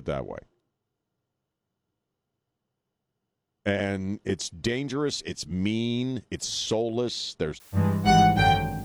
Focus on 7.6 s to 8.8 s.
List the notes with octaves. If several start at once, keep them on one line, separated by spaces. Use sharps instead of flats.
G2 E3 G#3
G#1 G#2 E3 G3 F#5
G#1 F#2 D3 F#3 G5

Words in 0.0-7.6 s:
it that way and it's dangerous, it's mean, it's soulless, there's